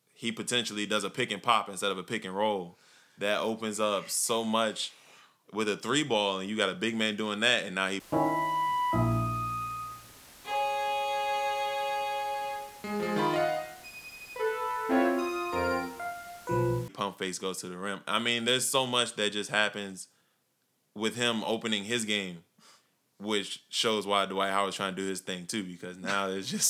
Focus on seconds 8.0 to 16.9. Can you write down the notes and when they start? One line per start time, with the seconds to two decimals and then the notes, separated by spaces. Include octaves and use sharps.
8.12 D#3 C#4 E4 B5
8.93 A#1 E4 D#6
10.46 G#4 C#5
12.84 G#3
12.99 F3 G#3
13.16 D#3 F4 B5
13.34 D#5 F5 F#5
13.83 D#7
14.36 A4 B4
14.89 C4 E4 F4 B4 C#5 E5
15.17 F4 D#6
15.52 F2 C4 F4 A#4 D7
16.00 F5
16.47 B1 F3 B4